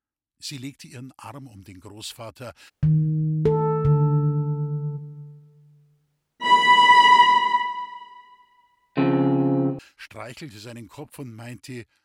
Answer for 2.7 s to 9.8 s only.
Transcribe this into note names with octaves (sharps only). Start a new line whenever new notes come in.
D#3
A4
D3
B5
C#3 F3 C4